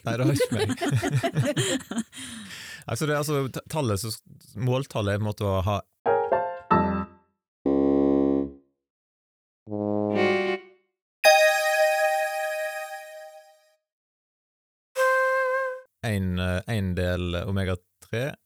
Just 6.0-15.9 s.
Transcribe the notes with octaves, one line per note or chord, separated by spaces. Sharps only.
G#4 A#4 C#5 G5 G#5
C5 F5 A5
F2 G3 A5 E6 A#6
C#2
G#2
G3 F4 F#4
D#5 G5 G#6 A#6 D#7
C5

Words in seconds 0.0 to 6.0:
Nei, det var ikke meg. altså, det altså tallet, måltallet måtte ha